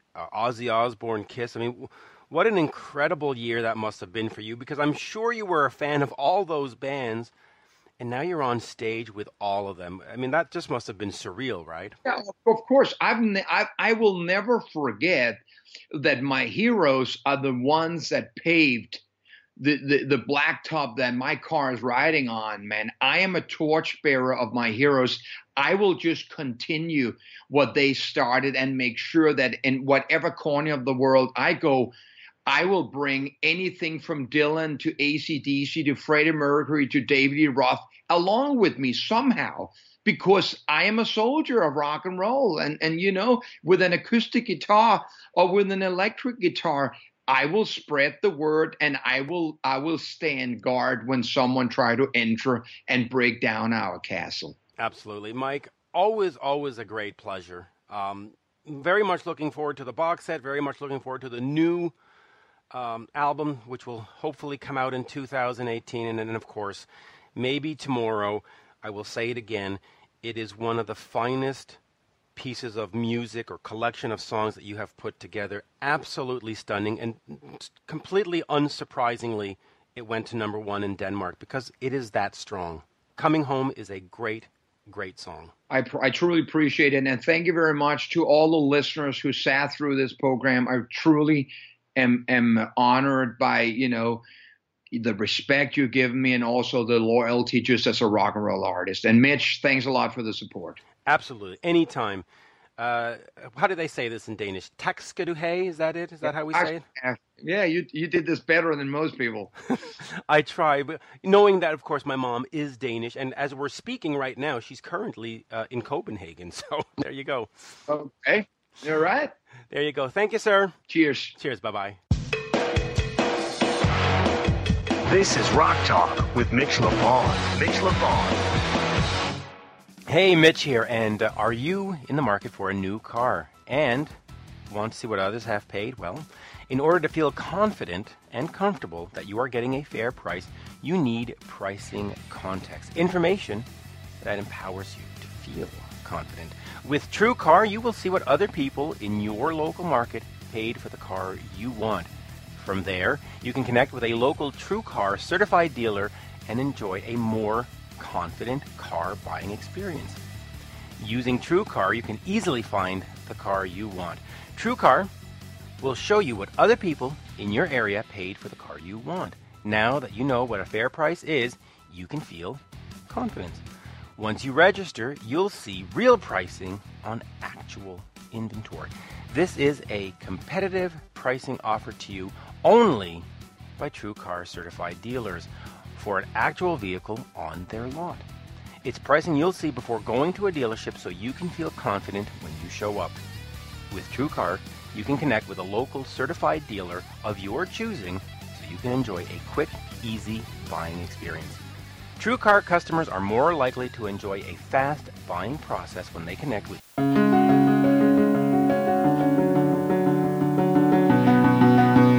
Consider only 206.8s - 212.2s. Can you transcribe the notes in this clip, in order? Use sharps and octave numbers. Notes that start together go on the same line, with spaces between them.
C#3
G#3
F#4
C#3
G#3
C#4
G#3
G#3
C#3
F#4
C#4
F#4
D3
C#4
F#3
D3
D3
F#3
D3
D3
D3
F#3
D3
F#3
B2
B3
B2
B2
B3
B2